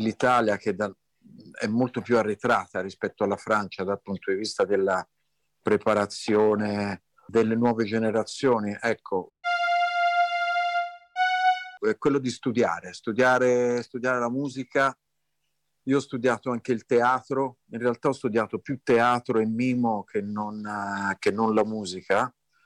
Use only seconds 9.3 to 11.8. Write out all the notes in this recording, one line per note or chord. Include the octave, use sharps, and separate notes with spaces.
F5
F#5